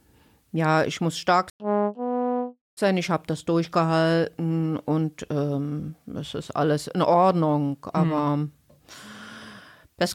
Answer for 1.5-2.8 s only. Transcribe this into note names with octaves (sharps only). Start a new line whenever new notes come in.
G#3
B3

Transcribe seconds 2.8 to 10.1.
sein, ich habe das durchgehalten und ähm, es ist alles in Ordnung, aber das